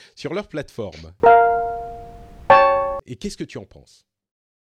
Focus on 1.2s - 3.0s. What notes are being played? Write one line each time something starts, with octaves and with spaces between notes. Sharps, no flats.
A#4 F5
C#5 G5 A5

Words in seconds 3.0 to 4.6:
Et qu'est-ce que tu en penses?